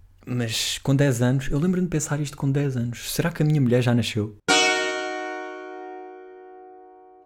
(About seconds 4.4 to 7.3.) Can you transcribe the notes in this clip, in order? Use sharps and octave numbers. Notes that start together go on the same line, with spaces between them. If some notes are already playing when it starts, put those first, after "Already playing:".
D#4 F#4 A#4